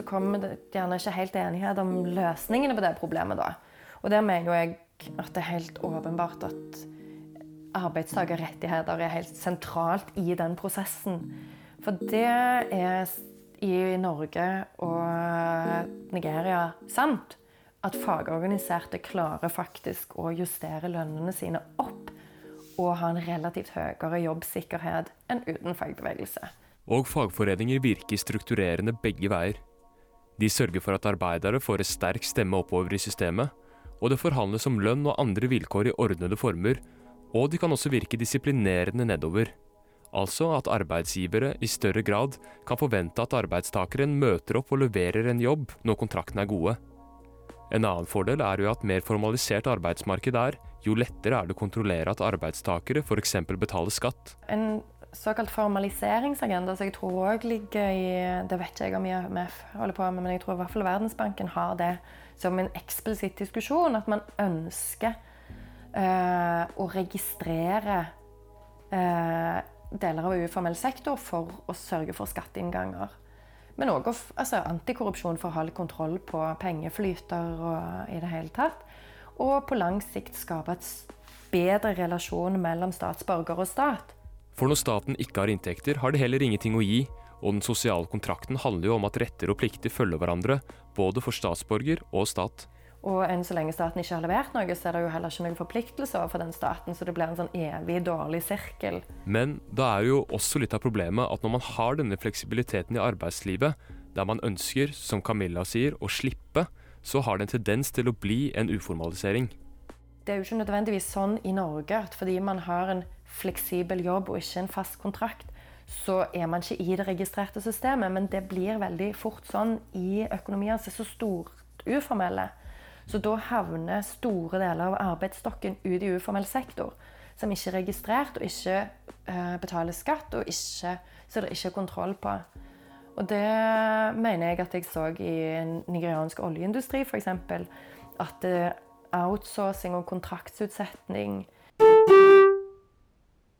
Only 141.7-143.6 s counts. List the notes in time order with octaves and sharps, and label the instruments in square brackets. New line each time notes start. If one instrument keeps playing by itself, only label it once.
[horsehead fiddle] A4
G4